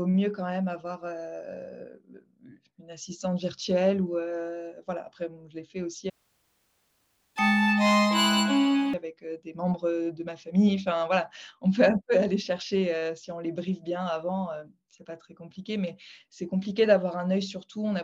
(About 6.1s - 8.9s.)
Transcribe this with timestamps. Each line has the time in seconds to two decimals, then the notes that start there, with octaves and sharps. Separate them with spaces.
7.38 G#3 G5 A5 D#6
7.78 D#5 C6
8.12 E4 F#6
8.48 C#4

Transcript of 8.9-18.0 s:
avec des membres de ma famille. Enfin, voilà, on peut un peu aller chercher si on les briefe bien avant. c'est pas très compliqué, mais c'est compliqué d'avoir un œil sur tout. On a